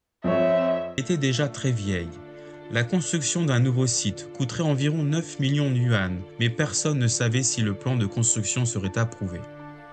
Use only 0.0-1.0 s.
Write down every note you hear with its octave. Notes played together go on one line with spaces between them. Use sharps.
F2 C4 C#5 E5